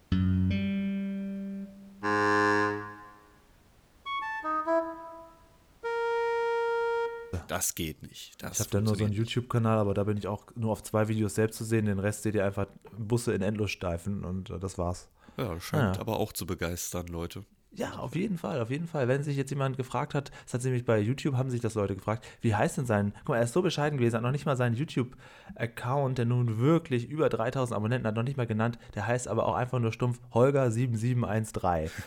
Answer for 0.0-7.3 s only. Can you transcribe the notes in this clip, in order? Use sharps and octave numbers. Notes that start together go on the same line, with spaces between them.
F#2
G3
G#2
C#6
A5
D#4
E4
A#4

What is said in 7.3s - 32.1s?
nicht. Das geht nicht. Das habe da nur so einen YouTube-Kanal, aber da bin ich auch nur auf zwei Videos selbst zu sehen. Den Rest seht ihr einfach Busse in Endlossteifen und äh, das war's. Ja, scheint Ja. aber auch zu begeistern, Leute. Ja, auf jeden Fall, auf jeden Fall. Wenn sich jetzt jemand gefragt hat, das hat nämlich bei YouTube, haben sich das Leute gefragt, wie heißt denn sein, guck mal, er ist so bescheiden gewesen, hat noch nicht mal seinen YouTube-Account, der nun wirklich über 3000 Abonnenten hat, noch nicht mal genannt, der heißt aber auch einfach nur stumpf Holger7713.